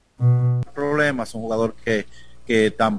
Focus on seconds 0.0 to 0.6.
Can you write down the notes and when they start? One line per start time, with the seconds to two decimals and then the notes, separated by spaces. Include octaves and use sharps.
0.20 B2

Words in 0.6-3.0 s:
problemas, un jugador que, que tan